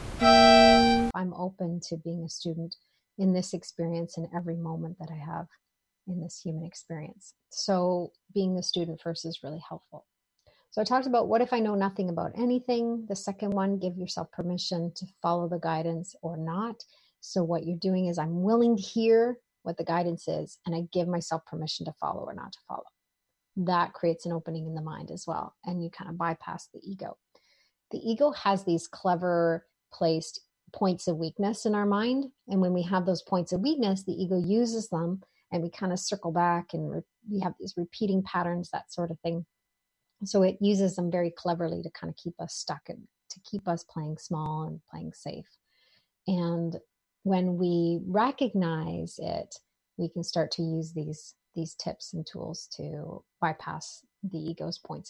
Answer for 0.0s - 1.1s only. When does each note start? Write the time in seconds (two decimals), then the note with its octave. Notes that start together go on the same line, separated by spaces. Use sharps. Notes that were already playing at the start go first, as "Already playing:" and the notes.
0.22 A#3 E5 G5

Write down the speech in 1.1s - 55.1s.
I'm open to being a student in this experience in every moment that I have in this human experience. So being the student first is really helpful. So I talked about what if I know nothing about anything? The second one, give yourself permission to follow the guidance or not. So what you're doing is I'm willing to hear what the guidance is and I give myself permission to follow or not to follow. That creates an opening in the mind as well. And you kind of bypass the ego. The ego has these clever placed points of weakness in our mind. And when we have those points of weakness, the ego uses them and we kind of circle back and re- we have these repeating patterns, that sort of thing. So it uses them very cleverly to kind of keep us stuck and to keep us playing small and playing safe. And when we recognize it, we can start to use these these tips and tools to bypass the ego's points